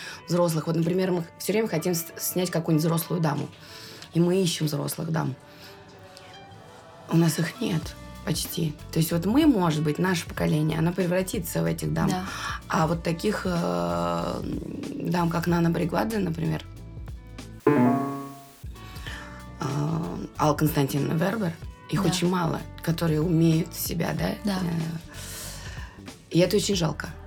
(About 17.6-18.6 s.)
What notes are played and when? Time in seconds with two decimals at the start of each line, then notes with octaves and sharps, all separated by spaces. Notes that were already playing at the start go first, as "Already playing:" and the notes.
17.67 D3
17.76 B2
17.85 C#3